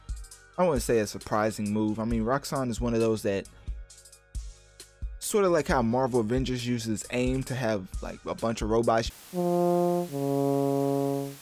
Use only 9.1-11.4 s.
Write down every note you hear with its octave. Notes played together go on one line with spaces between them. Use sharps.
F3
C#3